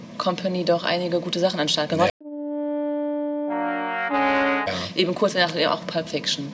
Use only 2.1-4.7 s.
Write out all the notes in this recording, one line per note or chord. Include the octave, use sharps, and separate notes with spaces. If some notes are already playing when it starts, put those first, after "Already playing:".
D4
F#3 A#3
D3 G#3 C#4